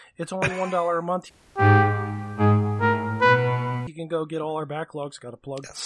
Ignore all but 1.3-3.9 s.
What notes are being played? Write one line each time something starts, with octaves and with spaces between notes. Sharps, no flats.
G#2 G4
G#2 G#4
A2 A#4
B2 B4